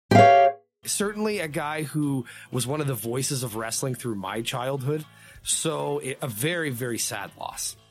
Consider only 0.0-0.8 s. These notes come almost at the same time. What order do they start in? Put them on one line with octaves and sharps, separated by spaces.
G4 F5 C#5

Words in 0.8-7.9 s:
Certainly, a guy who was one of the voices of wrestling through my childhood. So, it, a very, very sad loss.